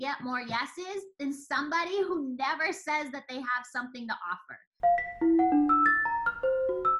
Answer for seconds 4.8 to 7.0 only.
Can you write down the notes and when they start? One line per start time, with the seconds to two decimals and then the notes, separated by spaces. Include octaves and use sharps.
4.83 F5
4.98 B6
5.21 E4
5.39 F#5
5.52 D4
5.69 E6
5.86 A6
6.05 A#5
6.26 F6
6.43 C5
6.69 F#4
6.85 E6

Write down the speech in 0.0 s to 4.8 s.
get more yeses than somebody who never says that they have something to offer.